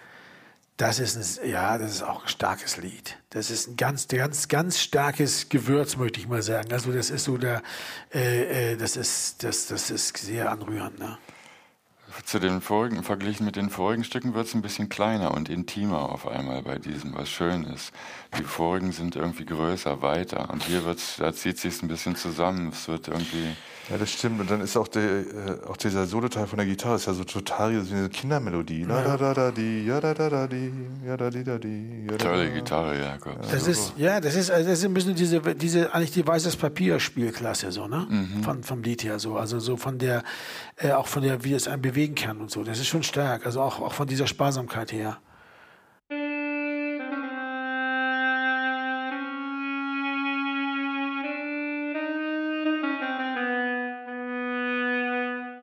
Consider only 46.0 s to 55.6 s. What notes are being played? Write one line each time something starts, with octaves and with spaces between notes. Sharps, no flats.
D4
C4
C#4
C4
C#4
D4
D#4
D#4
C#4
C4
C4
B3
B3